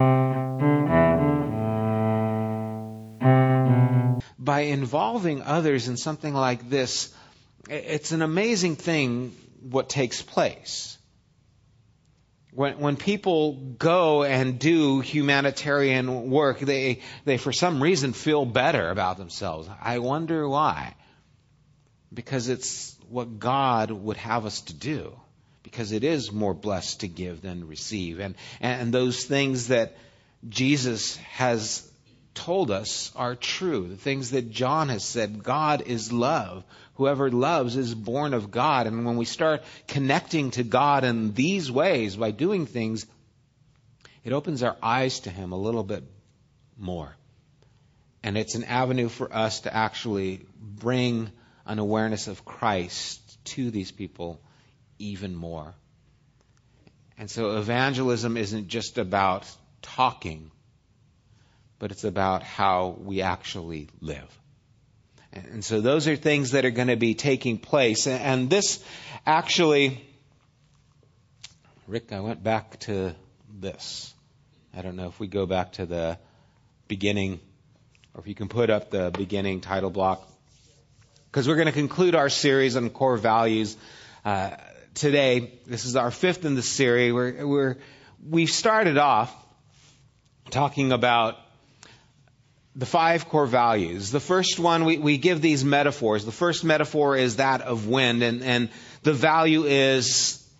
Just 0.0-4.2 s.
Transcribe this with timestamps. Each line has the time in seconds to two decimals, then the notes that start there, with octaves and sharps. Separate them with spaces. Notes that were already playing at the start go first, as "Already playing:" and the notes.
Already playing: C3
0.60 D3
0.89 E2 E3
1.18 D3
1.47 A2
3.21 C3
3.65 B2